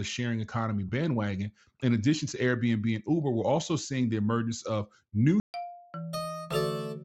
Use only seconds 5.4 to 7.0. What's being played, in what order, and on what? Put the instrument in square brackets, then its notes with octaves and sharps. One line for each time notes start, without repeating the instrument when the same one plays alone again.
[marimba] F5
E3
[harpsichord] D#5
[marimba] D3 E3 F#4 [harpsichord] A3 A4 D5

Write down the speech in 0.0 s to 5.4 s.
sharing economy bandwagon. In addition to Airbnb and Uber, we're also seeing the emergence of new